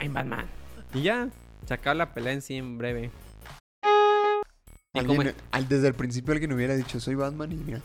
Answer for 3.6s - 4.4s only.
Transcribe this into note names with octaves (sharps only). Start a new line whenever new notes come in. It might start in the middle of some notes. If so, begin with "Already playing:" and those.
G#4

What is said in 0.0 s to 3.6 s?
I'm Batman. Y ya, sacar la pelea en sí en breve.